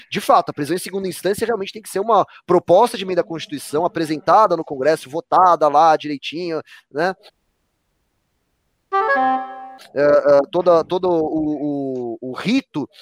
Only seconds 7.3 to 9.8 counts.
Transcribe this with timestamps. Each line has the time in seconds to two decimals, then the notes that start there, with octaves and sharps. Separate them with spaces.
8.93 G4
9.00 A4
9.08 C#5
9.16 C4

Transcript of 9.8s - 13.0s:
É, é, toda, todo o, o, o rito